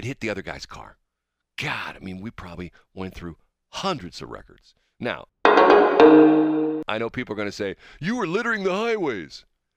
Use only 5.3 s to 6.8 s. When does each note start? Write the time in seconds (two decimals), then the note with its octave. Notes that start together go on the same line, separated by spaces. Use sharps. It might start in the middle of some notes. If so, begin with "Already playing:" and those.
5.45 G#3
5.57 F#3
5.70 G#3
6.00 D#3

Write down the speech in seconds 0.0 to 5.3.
hit the other guy's car. God i mean we probably went through hundreds of records now